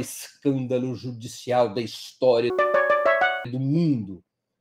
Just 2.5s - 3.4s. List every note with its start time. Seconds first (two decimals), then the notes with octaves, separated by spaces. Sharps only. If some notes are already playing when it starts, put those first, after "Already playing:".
Already playing: F#4
2.59 D5
2.74 C#5 D5
2.90 D5
3.06 C#5 E5
3.21 F#5